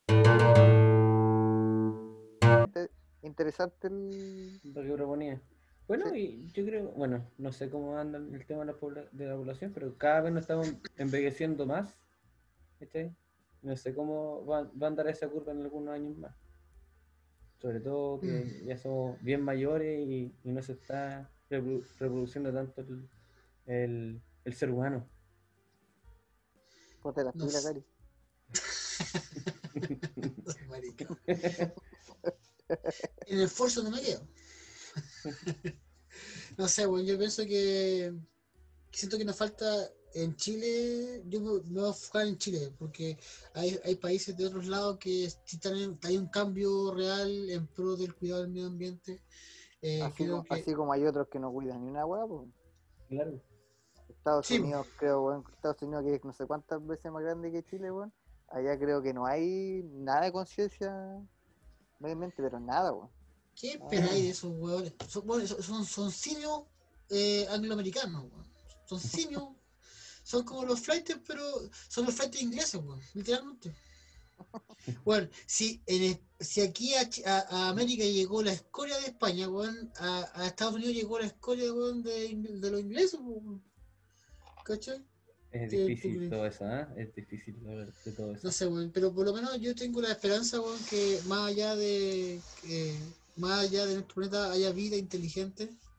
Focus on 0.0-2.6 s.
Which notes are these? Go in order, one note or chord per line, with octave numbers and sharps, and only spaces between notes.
A2
A#2
A#2
A2
A#2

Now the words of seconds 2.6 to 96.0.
inte- interesante el... lo que proponía. Bueno, y yo creo, bueno, no sé cómo anda el tema de la, pobla- de la población, pero cada vez nos estamos envejeciendo más. ¿cachai? No sé cómo va, va a andar esa curva en algunos años más. Sobre todo que Mm. ya somos bien mayores y, y no se está reprodu- reproduciendo tanto el, el, el ser humano. Ponte No pilas, sé. Cari. Marica. En el esfuerzo no me quedo. no sé, bueno, yo pienso que, que siento que nos falta en Chile, yo me, voy a enfocar en Chile, porque hay, hay países de otros lados que están en- hay un cambio real en pro del cuidado del medio ambiente. Eh, Así, creo como, que, así como hay otros que no cuidan ni una hueá, pues. Claro. Estados Sí, Unidos, creo, weón, Estados Unidos que es no sé cuántas veces más grande que Chile, weón. Allá creo que no hay nada de conciencia medioambiente, pero nada, weón. ¿Qué esperáis de esos huevones? Son, bueno, son, son, simios eh, angloamericanos, weón. Son simios. Son como los flights, pero son los flights ingleses, weón. Literalmente. Bueno, si, en si aquí a, Ch- a- a América llegó la escoria de España, weón, a, a Estados Unidos llegó la escoria weón, de, los ingleses, weón. ¿Cachai? Es difícil sí. todo eso, ¿ah? Es difícil de todo eso. No sé, weón, pero por lo menos yo tengo la esperanza, weón, que más allá de que más allá de nuestro planeta haya vida inteligente,